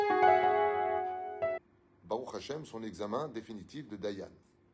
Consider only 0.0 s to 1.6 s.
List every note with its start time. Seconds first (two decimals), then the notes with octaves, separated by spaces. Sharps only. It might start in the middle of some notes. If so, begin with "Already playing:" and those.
Already playing: G#4
0.10 F#4
0.22 F#5
0.27 E5
0.43 F#5
1.42 E5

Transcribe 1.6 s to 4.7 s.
Baruch Hashem, son examen définitif de Dayan.